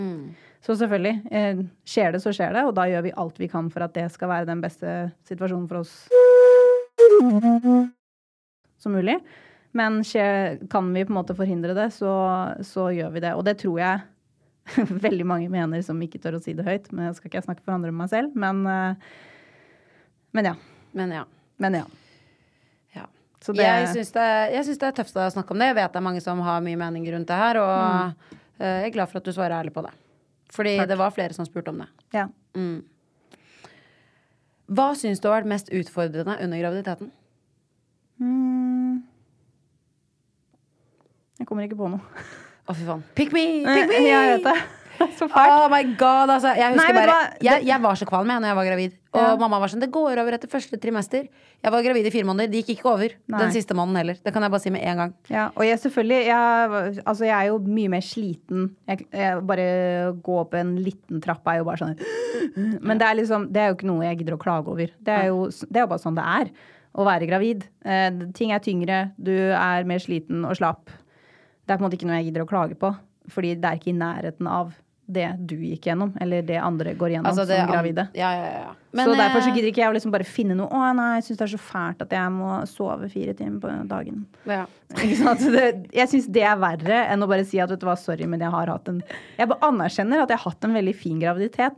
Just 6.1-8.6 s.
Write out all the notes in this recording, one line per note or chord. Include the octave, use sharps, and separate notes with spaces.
B4
A#4
G#4
B3
G#3
A#3
B3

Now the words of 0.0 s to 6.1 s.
Så selvfølgelig, eh, skjer det, så skjer det, og da gjør vi alt vi kan for at det skal være den beste situasjonen for oss